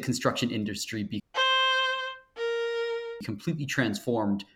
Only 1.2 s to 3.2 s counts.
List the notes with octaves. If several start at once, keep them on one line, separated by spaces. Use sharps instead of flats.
C5
A#4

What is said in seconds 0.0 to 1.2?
construction industry be